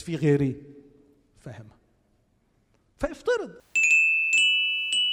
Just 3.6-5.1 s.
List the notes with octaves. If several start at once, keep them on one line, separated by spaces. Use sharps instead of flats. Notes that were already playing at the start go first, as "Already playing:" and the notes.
E7
D#7
E7
E7
F#7
F#7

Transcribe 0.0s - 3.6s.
في غيري فاهمها. فافترض